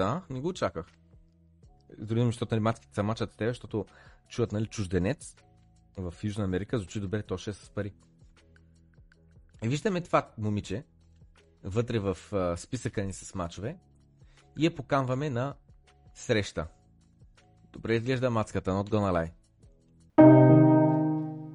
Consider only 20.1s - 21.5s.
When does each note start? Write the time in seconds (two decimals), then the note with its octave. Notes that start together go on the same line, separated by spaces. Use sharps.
20.18 C3 D#4
20.49 D#3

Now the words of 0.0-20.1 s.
а? Не го очаках. Дори защото нали, матките са мачат с теб, защото чуват нали, чужденец в Южна Америка, звучи добре, то ще е с пари. И виждаме това момиче, вътре в а, списъка ни с мачове и я поканваме на среща. Добре изглежда мацката, not gonna lie.